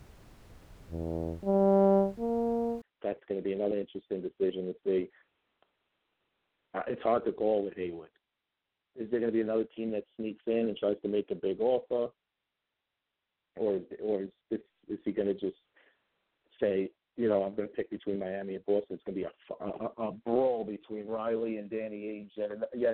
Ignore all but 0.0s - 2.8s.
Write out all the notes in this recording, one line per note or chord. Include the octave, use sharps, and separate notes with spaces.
E2
G3
A#3